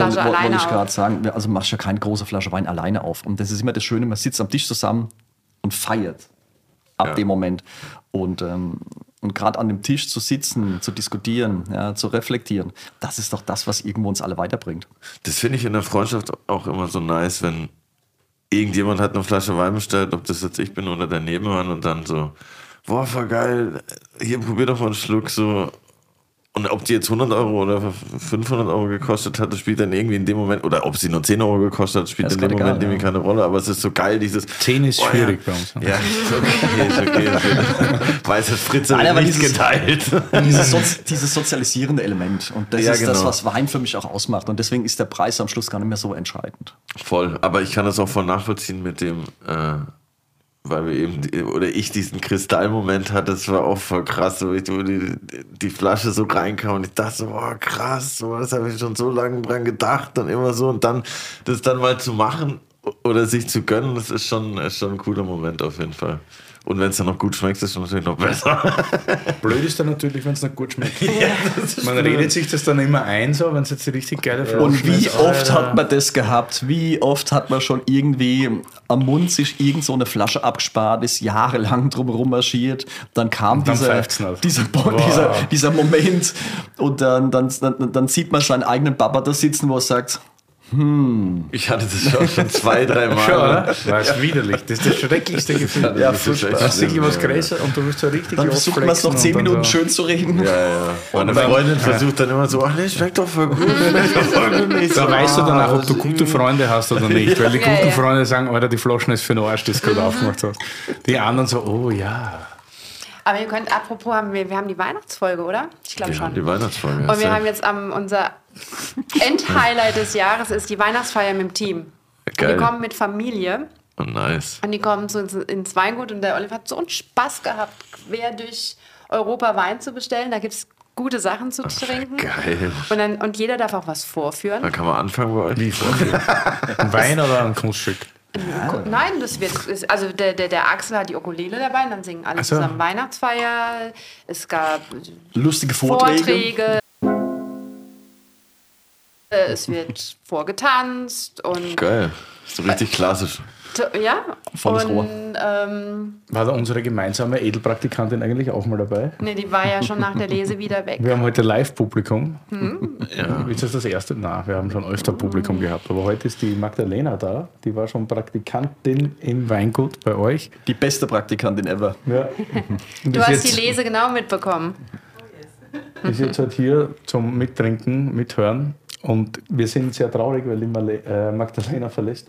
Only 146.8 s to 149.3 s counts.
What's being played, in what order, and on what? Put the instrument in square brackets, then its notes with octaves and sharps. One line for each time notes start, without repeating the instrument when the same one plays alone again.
[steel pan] G#3 C4 F4 C5 E5 F#5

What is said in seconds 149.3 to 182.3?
es wird vorgetanzt und Geil. So richtig klassisch. Ja. Volles und, Rohr. Ähm, War da unsere gemeinsame Edelpraktikantin eigentlich auch mal dabei? nee, die war ja schon nach der Lese wieder weg. Wir haben heute Live-Publikum. Hm? Ja. Ist das das erste? Nein, wir haben schon öfter Publikum gehabt. Aber heute ist die Magdalena da. Die war schon Praktikantin im Weingut bei euch. Die beste Praktikantin ever. Ja. Du hast die Lese genau mitbekommen. ist jetzt halt hier zum Mittrinken, Mithören. Und wir sind sehr traurig, weil die äh, Magdalena verlässt